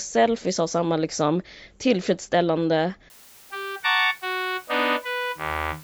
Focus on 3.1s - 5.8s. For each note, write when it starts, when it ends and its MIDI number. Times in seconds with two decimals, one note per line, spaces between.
3.52 3.75 67
3.84 4.10 78
3.84 4.10 81
3.84 4.10 82
3.84 4.10 85
3.84 4.10 86
4.22 4.57 66
4.69 4.96 59
4.69 4.96 62
4.69 4.96 63
5.04 5.31 71
5.38 5.71 39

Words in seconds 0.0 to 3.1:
selfies har samma liksom tillfredsställande